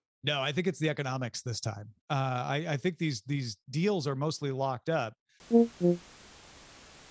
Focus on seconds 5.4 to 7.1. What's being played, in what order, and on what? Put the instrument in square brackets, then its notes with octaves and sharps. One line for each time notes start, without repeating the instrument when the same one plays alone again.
[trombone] A#3
F3